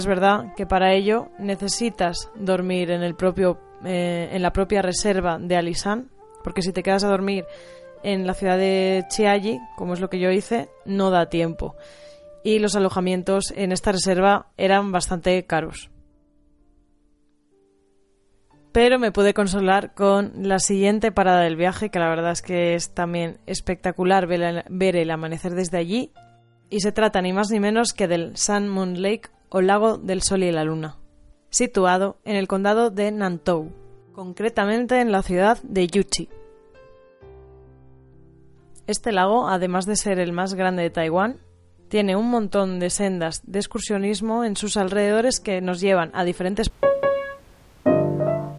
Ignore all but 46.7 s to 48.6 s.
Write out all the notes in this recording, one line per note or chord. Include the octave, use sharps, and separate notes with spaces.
C#5
C#5
G2 D3 F3 D#5
D#5
E5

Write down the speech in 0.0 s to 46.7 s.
es verdad que para ello necesitas dormir en, el propio, eh, en la propia reserva de Alisán, porque si te quedas a dormir en la ciudad de Chiayi, como es lo que yo hice, no da tiempo. y los alojamientos en esta reserva eran bastante caros. Pero me pude consolar con la siguiente parada del viaje, que la verdad es que es también espectacular ver el amanecer desde allí. Y se trata ni más ni menos que del Sun Moon Lake o Lago del Sol y la Luna, situado en el condado de Nantou, concretamente en la ciudad de Yuchi. Este lago, además de ser el más grande de Taiwán, tiene un montón de sendas de excursionismo en sus alrededores que nos llevan a diferentes